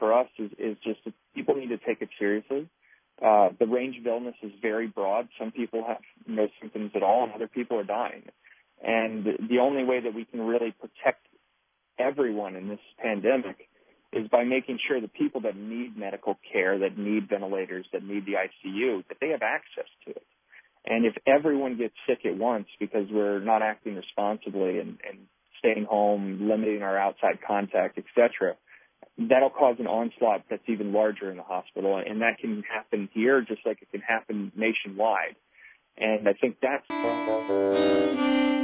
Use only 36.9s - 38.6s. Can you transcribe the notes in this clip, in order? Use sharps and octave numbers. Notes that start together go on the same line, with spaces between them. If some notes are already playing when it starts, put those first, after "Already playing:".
Already playing: D4 E4
A#2
A2
G2
C#4 D#4
C4 D4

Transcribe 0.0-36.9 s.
for us is is just that people need to take it seriously. Uh, the range of illness is very broad. Some people have no symptoms at all, and other people are dying. And the only way that we can really protect everyone in this pandemic is by making sure the people that need medical care, that need ventilators, that need the ICU, that they have access to it. And if everyone gets sick at once because we're not acting responsibly and, and staying home, limiting our outside contact, etc., that'll cause an onslaught that's even larger in the hospital. And that can happen here just like it can happen nationwide. And I think that's